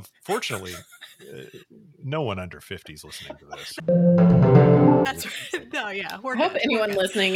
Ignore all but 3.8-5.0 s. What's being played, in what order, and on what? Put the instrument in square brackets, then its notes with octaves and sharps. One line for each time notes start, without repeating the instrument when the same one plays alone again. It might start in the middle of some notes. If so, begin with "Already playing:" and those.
Already playing: [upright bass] E3
[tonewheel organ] F3
[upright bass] G#2
A2
[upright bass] B2 [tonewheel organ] D3
[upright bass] C3 [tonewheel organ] E3
[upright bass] D3 [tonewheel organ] F3
[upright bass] C3
[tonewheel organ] D4